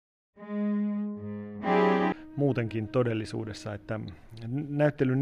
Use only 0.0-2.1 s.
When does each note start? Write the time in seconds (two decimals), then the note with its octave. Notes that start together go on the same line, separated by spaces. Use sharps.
0.39 G#3
1.18 G#2
1.63 F#3 C4 D4 E4 G4 G#4